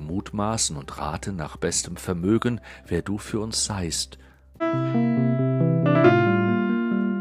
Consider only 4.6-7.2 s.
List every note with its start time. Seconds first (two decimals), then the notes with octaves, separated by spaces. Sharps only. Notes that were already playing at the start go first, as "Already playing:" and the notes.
Already playing: E4
4.73 C3
4.94 A#3
5.17 C3
5.39 C3
5.61 E3
5.82 C3 D4
5.95 E4
6.04 A2 F4
6.27 G3
6.48 A#3
6.70 A#3
6.92 G3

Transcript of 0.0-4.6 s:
mutmaßen und raten nach bestem Vermögen, wer du für uns seist.